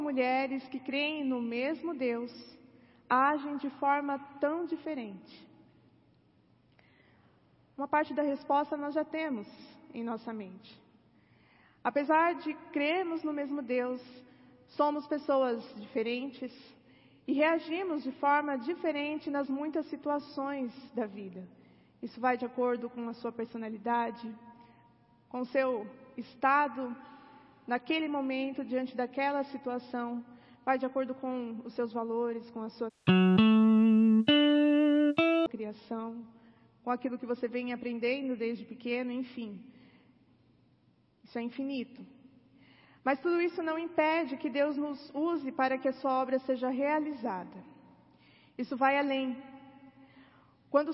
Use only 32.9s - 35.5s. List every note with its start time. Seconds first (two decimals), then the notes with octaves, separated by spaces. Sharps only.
33.09 F#3
33.38 A3
34.28 D4
35.18 E4